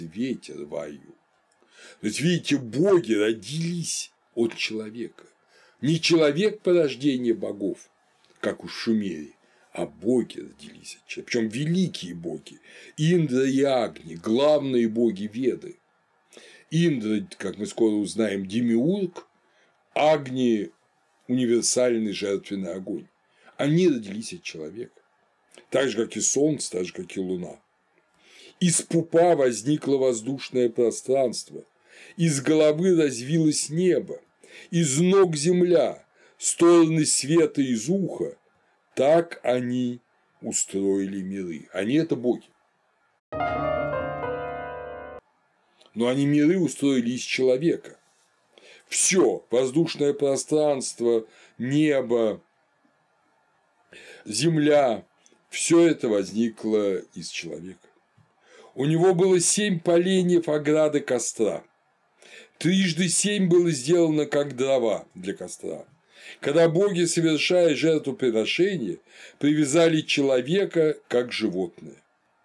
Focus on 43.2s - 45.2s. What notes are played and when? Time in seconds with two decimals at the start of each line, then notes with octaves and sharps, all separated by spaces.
43.32 D2 D#5
43.40 F5
43.48 D#5
43.55 D2
43.63 D5
43.78 D2
43.93 C5
44.00 D2
44.23 B4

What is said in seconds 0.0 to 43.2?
ветер ваю. Есть, видите, боги родились от человека. Не человек порождение богов, как у Шумере, а боги родились от человека. Причем великие боги. Индра и Агни, главные боги Веды. Индра, как мы скоро узнаем, демиург, Агни– универсальный жертвенный огонь. Они родились от человека. Так же, как и Солнце, так же, как и Луна. Из пупа возникло воздушное пространство, из головы развилось небо, из ног земля, стороны света из уха, так они устроили миры. Они– это боги.